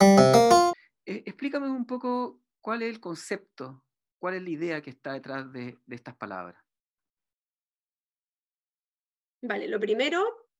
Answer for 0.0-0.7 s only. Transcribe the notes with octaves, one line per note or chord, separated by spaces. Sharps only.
G3
C3
A#3
F4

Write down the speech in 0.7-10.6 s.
Eh, explícame un poco cuál es el concepto, cuál es la idea que está detrás de estas palabras. Vale, lo primero